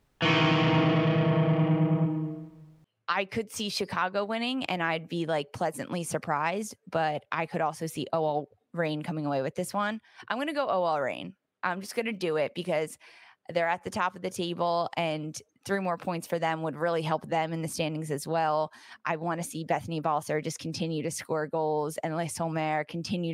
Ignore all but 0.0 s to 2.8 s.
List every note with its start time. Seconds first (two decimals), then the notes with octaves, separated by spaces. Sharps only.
0.22 D#3 E3